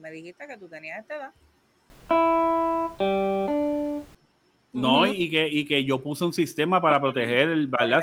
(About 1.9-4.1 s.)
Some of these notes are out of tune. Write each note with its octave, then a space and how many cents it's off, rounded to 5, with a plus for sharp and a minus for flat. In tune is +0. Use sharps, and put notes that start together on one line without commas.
E4 +5
G3 -10
D4 +0